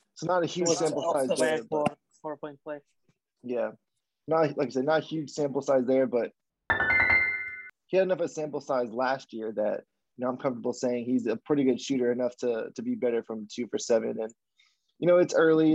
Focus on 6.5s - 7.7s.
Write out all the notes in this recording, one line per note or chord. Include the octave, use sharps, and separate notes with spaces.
A6
F#6
C7
B6
C7